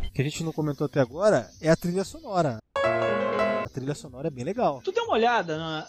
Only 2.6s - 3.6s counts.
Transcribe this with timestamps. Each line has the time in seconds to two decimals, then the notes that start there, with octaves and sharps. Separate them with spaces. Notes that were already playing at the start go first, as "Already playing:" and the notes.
2.76 C#5
2.83 A#2 E5
3.02 C#5
3.08 G#3
3.20 C5
3.33 G#3
3.39 E5